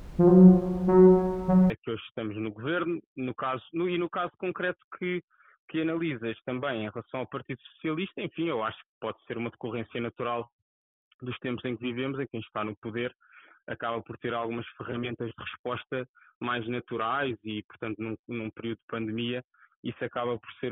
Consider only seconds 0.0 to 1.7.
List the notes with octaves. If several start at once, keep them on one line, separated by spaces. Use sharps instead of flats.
F3
F#3
F#3
F#3